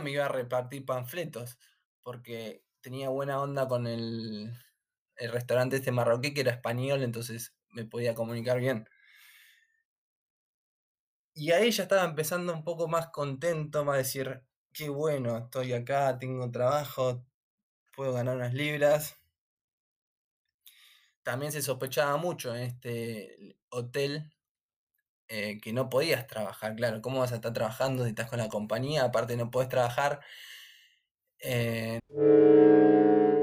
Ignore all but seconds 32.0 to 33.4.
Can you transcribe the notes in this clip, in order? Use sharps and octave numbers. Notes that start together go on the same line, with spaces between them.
G#2 D3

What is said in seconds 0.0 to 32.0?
me iba a repartir panfletos, porque tenía buena onda con el, el restaurante este marroquí que era español, entonces me podía comunicar bien. Y ahí ya estaba empezando un poco más contento, más decir, qué bueno, estoy acá, tengo trabajo, puedo ganar unas libras. También se sospechaba mucho en este hotel eh, que no podías trabajar, claro, ¿cómo vas a estar trabajando si estás con la compañía? Aparte no puedes trabajar. Eh,